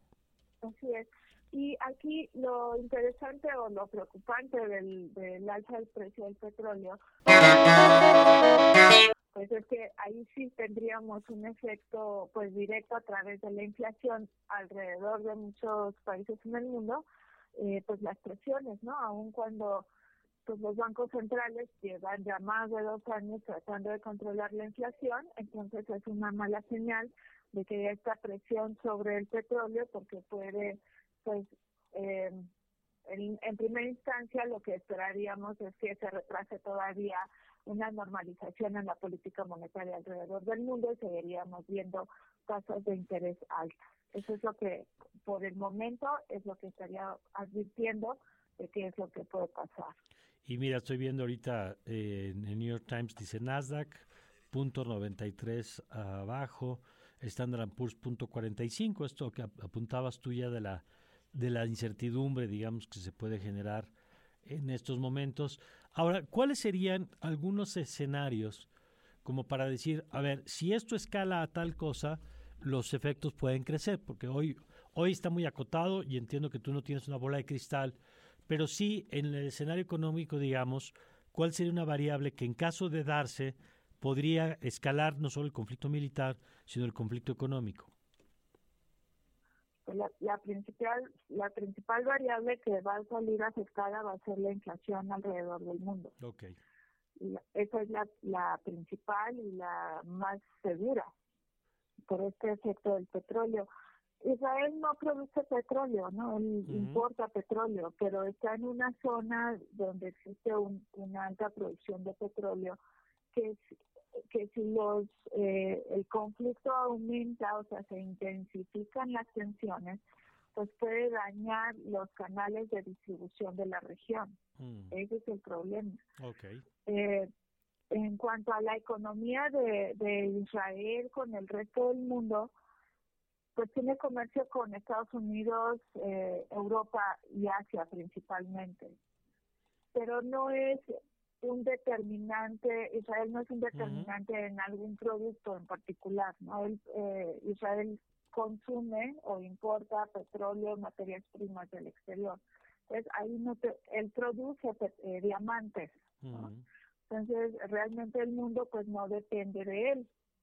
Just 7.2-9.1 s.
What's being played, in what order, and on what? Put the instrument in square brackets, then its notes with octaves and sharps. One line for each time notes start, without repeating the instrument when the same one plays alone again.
[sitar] F#3 [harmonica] C#4 E4
[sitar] D#3
E3
[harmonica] D#4 F#4
C#4 E4
D#4 F#4
C#4 E4
C#4 E4
B3 D#4
C#4 E4
[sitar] F#3 [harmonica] D#4 F#4
[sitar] A3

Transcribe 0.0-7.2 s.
Así es. Y aquí lo interesante o lo preocupante del, del alza del precio del petróleo